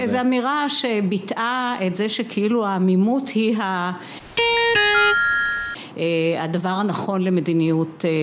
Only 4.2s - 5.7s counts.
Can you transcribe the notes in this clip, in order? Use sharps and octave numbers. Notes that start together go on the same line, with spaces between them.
A#4
A#6
G#4 G#6
F6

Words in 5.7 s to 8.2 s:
הדבר הנכון למדיניות